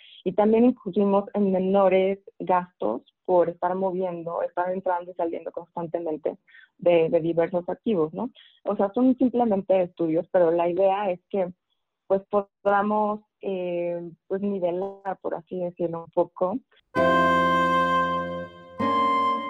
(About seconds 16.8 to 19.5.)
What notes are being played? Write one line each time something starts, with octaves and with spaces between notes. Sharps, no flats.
F2 E4 G4 C5
A#3 C#4 D4 C6